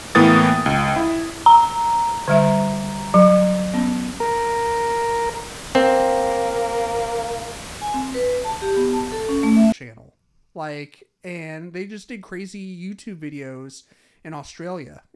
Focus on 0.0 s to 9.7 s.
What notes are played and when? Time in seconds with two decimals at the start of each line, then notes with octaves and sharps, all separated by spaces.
0.15 A2 E3 A#3 B3 D#6 A6
0.66 C#2
0.96 E4
1.46 A#5
2.28 D3 G3 E5
3.14 F#3
3.74 B3 C#4
4.20 A#4
5.75 A#3 C4
7.81 G#5
7.94 C4
8.14 B4
8.44 A5
8.62 G4
8.76 B3
8.93 A5
9.12 A4
9.29 C#4
9.43 A3
9.56 E5